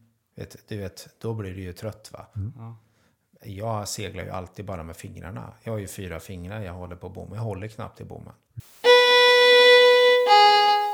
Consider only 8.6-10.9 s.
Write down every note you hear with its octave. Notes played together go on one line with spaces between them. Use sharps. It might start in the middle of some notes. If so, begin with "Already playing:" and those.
B4
G#4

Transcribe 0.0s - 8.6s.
Vet, du vet, då blir du ju trött va? Jag seglar ju alltid bara med fingrarna. Jag har ju fyra fingrar, jag håller på bommen. Jag håller knappt i bommen.